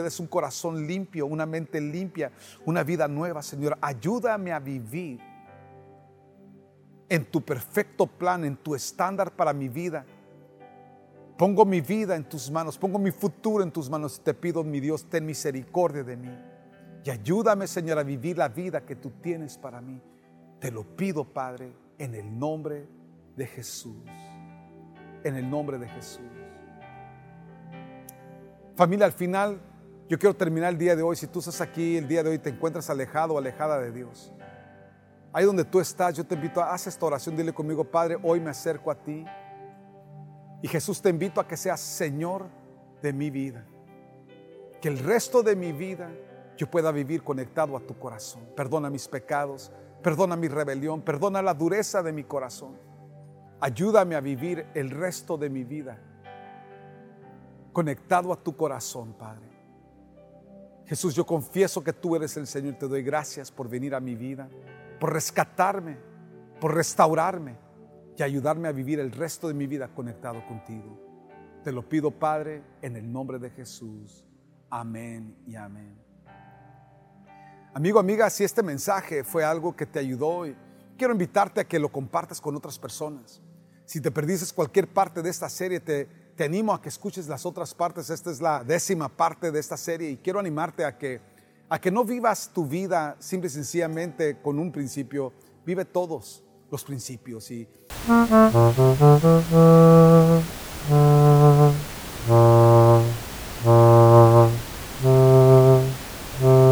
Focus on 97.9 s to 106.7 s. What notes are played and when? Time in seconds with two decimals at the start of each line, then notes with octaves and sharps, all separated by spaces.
98.06 A#3
98.29 A3
98.52 A#2
98.75 C3
98.98 D3
99.21 E3
99.44 E3
100.82 D3
102.21 A#2
103.59 A#2
104.96 C3
106.35 C3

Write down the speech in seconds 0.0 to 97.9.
des un corazón limpio, una mente limpia, una vida nueva, Señor. Ayúdame a vivir en tu perfecto plan, en tu estándar para mi vida. Pongo mi vida en tus manos, pongo mi futuro en tus manos. Te pido, mi Dios, ten misericordia de mí. Y ayúdame, Señor, a vivir la vida que tú tienes para mí. Te lo pido, Padre, en el nombre de Jesús en el nombre de Jesús. Familia, al final yo quiero terminar el día de hoy. Si tú estás aquí el día de hoy te encuentras alejado o alejada de Dios, ahí donde tú estás, yo te invito a hacer esta oración. Dile conmigo, Padre, hoy me acerco a ti. Y Jesús te invito a que seas Señor de mi vida. Que el resto de mi vida yo pueda vivir conectado a tu corazón. Perdona mis pecados, perdona mi rebelión, perdona la dureza de mi corazón. Ayúdame a vivir el resto de mi vida conectado a tu corazón, Padre. Jesús, yo confieso que tú eres el Señor. Te doy gracias por venir a mi vida, por rescatarme, por restaurarme y ayudarme a vivir el resto de mi vida conectado contigo. Te lo pido, Padre, en el nombre de Jesús. Amén y amén. Amigo, amiga, si este mensaje fue algo que te ayudó, quiero invitarte a que lo compartas con otras personas. Si te perdiste cualquier parte de esta serie, te, te animo a que escuches las otras partes. Esta es la décima parte de esta serie y quiero animarte a que, a que no vivas tu vida simple y sencillamente con un principio. Vive todos los principios y,